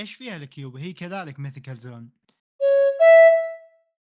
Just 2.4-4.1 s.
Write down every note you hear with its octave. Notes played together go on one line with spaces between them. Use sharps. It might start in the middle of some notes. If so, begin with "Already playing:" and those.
C#5
E5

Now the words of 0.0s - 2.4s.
إيش فيها الكيوبي؟ هي كذلك mythical Zoan